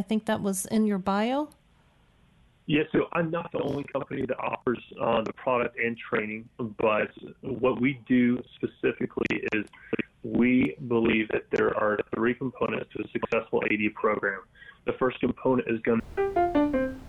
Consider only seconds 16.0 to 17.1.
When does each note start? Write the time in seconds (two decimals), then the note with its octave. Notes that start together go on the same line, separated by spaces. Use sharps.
16.17 G4
16.36 F4
16.55 D4
16.73 C4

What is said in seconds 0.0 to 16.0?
think that was in your bio. Yes, yeah, so I'm not the only company that offers uh, the product and training, but what we do specifically is we believe that there are three components to a successful AD program. The first component is going